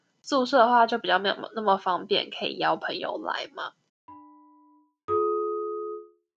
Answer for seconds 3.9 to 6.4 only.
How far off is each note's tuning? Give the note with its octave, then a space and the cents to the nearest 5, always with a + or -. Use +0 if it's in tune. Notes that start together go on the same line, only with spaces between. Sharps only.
D4 +35 B5 +0
F4 +0 G#4 +40 D#6 +10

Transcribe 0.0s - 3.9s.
宿舍的话就比较没有那么方便，可以邀朋友来嘛。